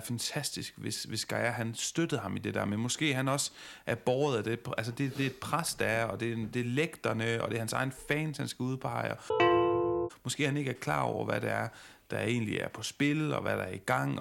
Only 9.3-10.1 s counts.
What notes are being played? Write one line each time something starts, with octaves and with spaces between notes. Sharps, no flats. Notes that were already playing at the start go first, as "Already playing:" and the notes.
Already playing: A4 B4
F4